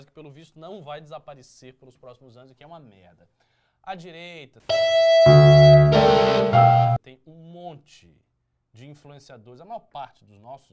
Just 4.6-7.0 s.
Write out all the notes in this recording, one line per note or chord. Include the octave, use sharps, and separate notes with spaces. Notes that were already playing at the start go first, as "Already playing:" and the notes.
E5
D2
C2 A3 A#4 D5 G5
B2 F5 G5 E6